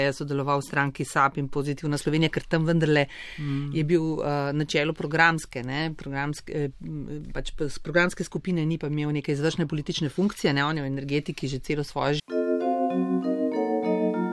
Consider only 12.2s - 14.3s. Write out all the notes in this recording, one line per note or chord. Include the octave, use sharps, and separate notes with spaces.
C4 F4 A4 D#5
C4 F#4 C5 F5
F#3 C4 F#4
C4 D#4 A#4 D#5
A#3 D#4 A4 C#5 F#5
F#3 A#3 D#4 A4 D#5
F#3 A#3 F4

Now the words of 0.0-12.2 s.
je sodeloval v stranki SAP in pozitivna Slovenija, ker tam vendarle mm. je bil uh, na čelu programske, ne? programske, eh, pač programske skupine, ni pa imel neke izvršne politične funkcije, ne? on je v energetiki že celo svoje